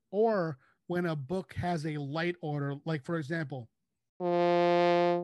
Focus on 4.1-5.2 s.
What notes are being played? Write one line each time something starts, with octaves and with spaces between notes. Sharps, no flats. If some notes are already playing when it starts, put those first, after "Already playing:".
F3